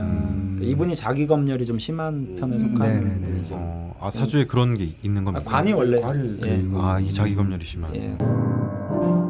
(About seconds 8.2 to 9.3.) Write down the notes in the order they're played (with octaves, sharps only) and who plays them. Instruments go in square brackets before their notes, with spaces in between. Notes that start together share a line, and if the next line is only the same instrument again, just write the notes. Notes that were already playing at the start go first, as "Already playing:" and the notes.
Already playing: [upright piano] G1 G2 D#3 G#3 C4 [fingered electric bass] A#2 D3
[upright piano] C2 C3 G3 D4 F4 [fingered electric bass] D#3
[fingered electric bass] F3